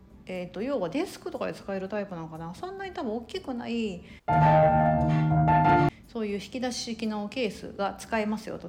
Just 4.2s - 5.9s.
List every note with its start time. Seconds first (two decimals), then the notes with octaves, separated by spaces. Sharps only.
4.28 D#2 D#3 F5 A5
4.42 A5
4.45 D#5 G5
4.62 D#2 D#3 D#5 G5
4.79 F5
4.97 D#2 D#3
5.30 D#2 D#3 F5
5.48 F5 A5
5.65 D3 F3 F5 A5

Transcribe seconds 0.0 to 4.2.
えーと、要はデスクとかで使えるタイプなのかな。そんなに多分大きくない